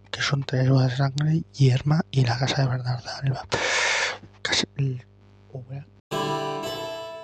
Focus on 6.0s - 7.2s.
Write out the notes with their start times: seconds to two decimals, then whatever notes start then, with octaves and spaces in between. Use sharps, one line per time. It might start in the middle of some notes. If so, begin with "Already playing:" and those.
6.11 D3 G3 E4
6.63 E4 A4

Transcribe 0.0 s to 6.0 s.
que son tres bodas de sangre, Yerma y la casa de Bernarda Alba, casi, obra